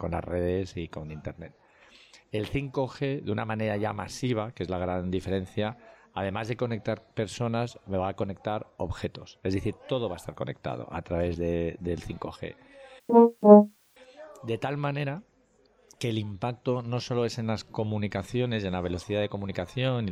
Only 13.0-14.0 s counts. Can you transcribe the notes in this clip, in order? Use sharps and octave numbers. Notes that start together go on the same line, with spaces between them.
A#3
G#3